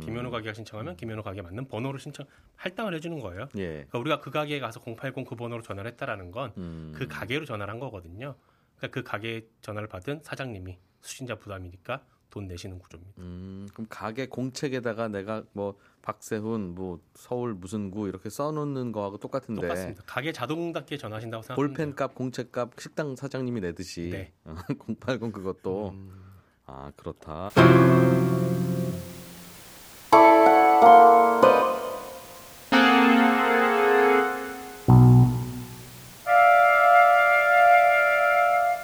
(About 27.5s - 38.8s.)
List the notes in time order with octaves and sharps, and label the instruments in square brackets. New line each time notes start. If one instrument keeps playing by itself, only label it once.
[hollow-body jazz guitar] F#2 C3 F3 F#3 C4 E4
[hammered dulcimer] E4 A4 D5 C#6
F#5
A#3 C6
B4 C5 D5 D#5
[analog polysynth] A#3 C4 G#4 A4 F#5
[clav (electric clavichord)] B1
[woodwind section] D5 E5 F5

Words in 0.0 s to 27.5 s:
김현우 가게가 신청하면 김현우 가게에 맞는 번호를 신청 할당을 해주는 거예요. 예. 그러니까 우리가 그 가게에 가서 080 그 번호로 전화를 했다라는 건그 음. 가게로 전화를 한 거거든요. 그러니까 그 가게 전화를 받은 사장님이 수신자 부담이니까 돈 내시는 구조입니다. 음, 그럼 가게 공책에다가 내가 뭐 박세훈 뭐 서울 무슨 구 이렇게 써놓는 거하고 똑같은데 똑같습니다. 가게 자동 닫기에 전화하신다고 돼요. 볼펜값 공책값 식당 사장님이 내듯이 네. 080 그것도 아 그렇다.